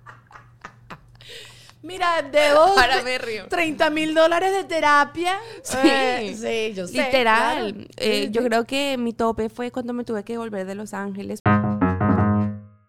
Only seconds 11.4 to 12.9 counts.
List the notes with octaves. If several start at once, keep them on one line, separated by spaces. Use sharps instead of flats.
G#2
G#2
F#2
G#2
F#2
G#2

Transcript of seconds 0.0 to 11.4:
Mira, debo Ahora me río. 30 mil dólares de terapia. Sí, eh, sí yo sé. Literal. Eh, yo creo que mi tope fue cuando me tuve que volver de Los Ángeles